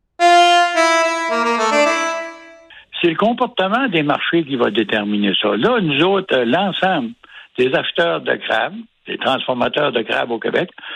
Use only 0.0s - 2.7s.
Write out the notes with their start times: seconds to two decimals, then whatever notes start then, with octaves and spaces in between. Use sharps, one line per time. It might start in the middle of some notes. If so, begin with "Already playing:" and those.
0.20 F4
0.76 E4
1.03 E4
1.30 A#3
1.44 A#3
1.58 A3
1.72 D4
1.86 E4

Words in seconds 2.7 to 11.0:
c'est le comportement des marchés qui va déterminer ça. Là, nous autres, euh, l'ensemble des acheteurs de crabes, des transformateurs de crabes au Québec,